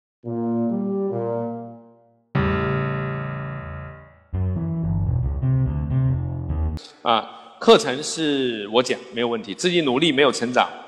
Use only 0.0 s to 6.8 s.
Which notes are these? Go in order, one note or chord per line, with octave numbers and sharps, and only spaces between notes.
A#2
G3
A#2
A1 E2 C#3 G3
F#2
E3
G1
E1
C#2
C3
D2
C3
F1
D#2